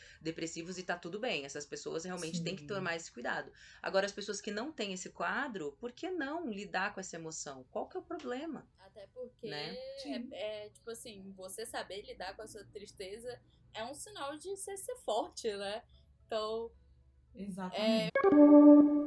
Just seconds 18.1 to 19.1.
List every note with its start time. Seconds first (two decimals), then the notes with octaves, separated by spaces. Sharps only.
18.15 C#5
18.24 G4
18.32 D4